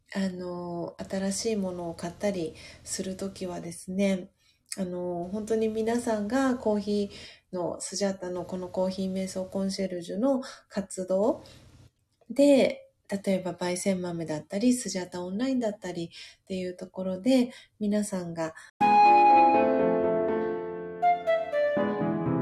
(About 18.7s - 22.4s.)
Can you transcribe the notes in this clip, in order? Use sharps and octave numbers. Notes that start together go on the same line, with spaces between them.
G#3 B3 G#5
D4 F4
C4 E4
A3 C4
F3 A3
F3 A3
F3 A3
F5
E5
D5
G#3 B3
E3 G#3
C3 E3